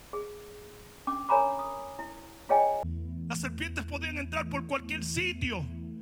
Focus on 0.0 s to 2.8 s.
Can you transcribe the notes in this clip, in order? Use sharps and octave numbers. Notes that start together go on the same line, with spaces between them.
G#4
C#4 D4 D6
A#4 C#5 G#5 A#5 B5 D6
D#6
E4
F4 G#4 C#5 D#5 G5 G#5